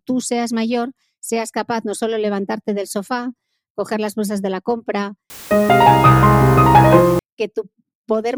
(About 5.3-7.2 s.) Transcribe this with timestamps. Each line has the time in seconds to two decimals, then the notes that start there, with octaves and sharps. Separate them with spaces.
5.51 G#3 D#5
5.69 C3 F5
5.80 A#5
5.86 C2 G#5
6.04 C2 D#6
6.22 G#3 C6
6.41 C3
6.57 C2 D#6
6.66 A#5
6.75 C2 G#5
6.84 D#5
6.92 F3 C5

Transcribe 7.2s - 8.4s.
que tu poder